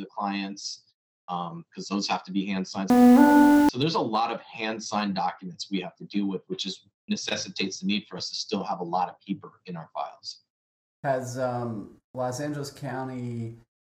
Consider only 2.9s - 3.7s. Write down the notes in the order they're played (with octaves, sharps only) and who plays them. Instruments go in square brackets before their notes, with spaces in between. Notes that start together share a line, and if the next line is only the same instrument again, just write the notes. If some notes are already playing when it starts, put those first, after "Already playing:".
Already playing: [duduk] B3
D4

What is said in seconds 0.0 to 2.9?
the clients because um, those have to be hand signed.